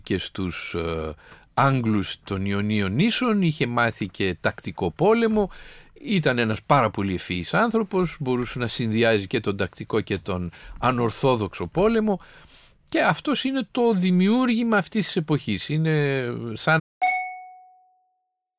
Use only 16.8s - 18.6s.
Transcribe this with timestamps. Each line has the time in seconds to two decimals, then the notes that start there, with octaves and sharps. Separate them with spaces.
17.02 F#5 C#7